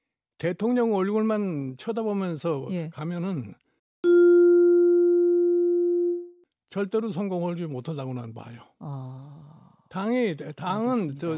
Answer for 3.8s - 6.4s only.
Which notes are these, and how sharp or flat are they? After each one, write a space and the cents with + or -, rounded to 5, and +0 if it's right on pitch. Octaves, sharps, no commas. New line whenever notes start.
F4 +0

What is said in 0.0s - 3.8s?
대통령 얼굴만 쳐다보면서 예. 가면은